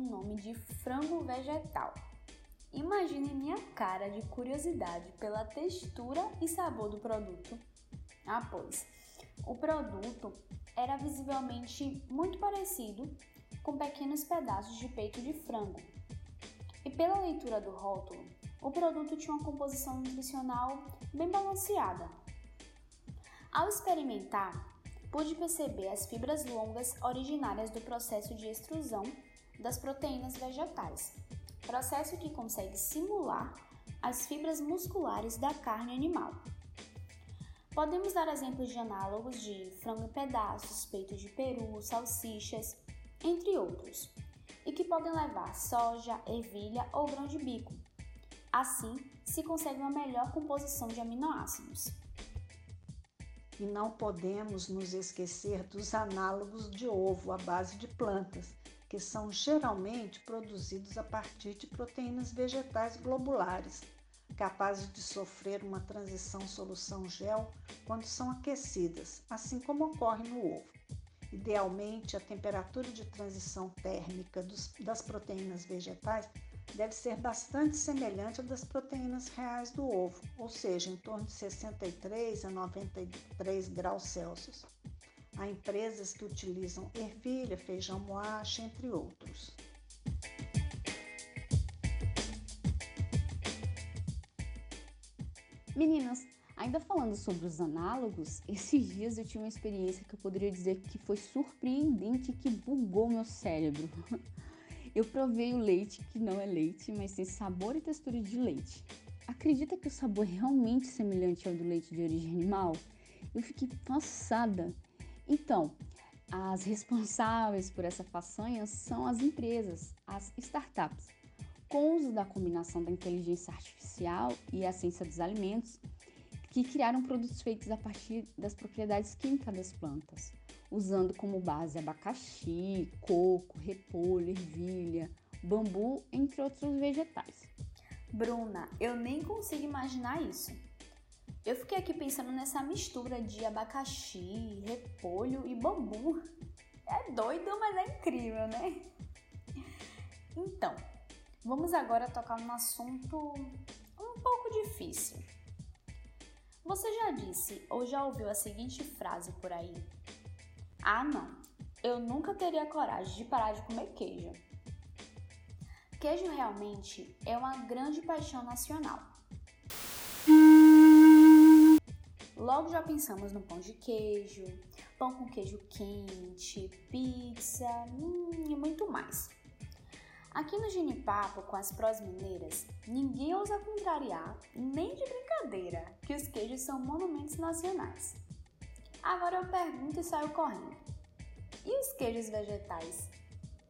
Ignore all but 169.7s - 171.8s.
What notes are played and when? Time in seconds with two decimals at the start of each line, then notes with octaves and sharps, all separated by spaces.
170.27 D#4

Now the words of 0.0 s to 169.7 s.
nome de frango vegetal. Imagine minha cara de curiosidade pela textura e sabor do produto. Ah, pois, o produto era visivelmente muito parecido com pequenos pedaços de peito de frango. e pela leitura do rótulo, o produto tinha uma composição nutricional bem balanceada. Ao experimentar, pude perceber as fibras longas originárias do processo de extrusão das proteínas vegetais, processo que consegue simular as fibras musculares da carne animal. Podemos dar exemplos de análogos de frango em pedaços, peito de peru, salsichas, entre outros, e que podem levar soja, ervilha ou grão de bico. Assim, se consegue uma melhor composição de aminoácidos. E não podemos nos esquecer dos análogos de ovo à base de plantas, que são geralmente produzidos a partir de proteínas vegetais globulares, capazes de sofrer uma transição solução-gel quando são aquecidas, assim como ocorre no ovo. Idealmente, a temperatura de transição térmica dos, das proteínas vegetais deve ser bastante semelhante à das proteínas reais do ovo, ou seja, em torno de 63 a 93 graus Celsius. Há empresas que utilizam ervilha, feijão moache, entre outros. Meninas, ainda falando sobre os análogos, esses dias eu tive uma experiência que eu poderia dizer que foi surpreendente e que bugou meu cérebro. Eu provei o leite, que não é leite, mas tem sabor e textura de leite. Acredita que o sabor é realmente semelhante ao do leite de origem animal? Eu fiquei passada. Então, as responsáveis por essa façanha são as empresas, as startups. Com o uso da combinação da inteligência artificial e a ciência dos alimentos, que criaram produtos feitos a partir das propriedades químicas das plantas, usando como base abacaxi, coco, repolho, ervilha, bambu, entre outros vegetais. Bruna, eu nem consigo imaginar isso. Eu fiquei aqui pensando nessa mistura de abacaxi, repolho e bambu. É doido, mas é incrível, né? Então, vamos agora tocar num assunto um pouco difícil. Você já disse ou já ouviu a seguinte frase por aí? Ah, não, eu nunca teria coragem de parar de comer queijo. Queijo realmente é uma grande paixão nacional.